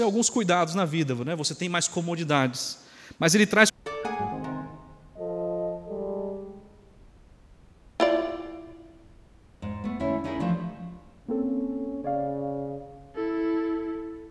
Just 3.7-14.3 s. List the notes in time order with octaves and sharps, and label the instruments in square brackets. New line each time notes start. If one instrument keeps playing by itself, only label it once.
[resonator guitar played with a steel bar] A4 D5
[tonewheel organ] A3 A#3 [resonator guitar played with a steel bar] G#4 F#5 G#5
[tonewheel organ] G#2 F#3 G#3
D#3 C4
[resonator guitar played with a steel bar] C3
[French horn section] F3 A4 D#5
G3 G#3 A4
[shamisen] E4 F4 D5
[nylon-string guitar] G#2
A3 B3
D3 A3 C#4 E4
B3 C#4 D#4 E4 G#4 A#4
E3 F3 A3 D4
[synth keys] A#3 C4 A4 [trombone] C#4
[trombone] C#3 [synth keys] C#5 D5 F5
[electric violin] E4 A4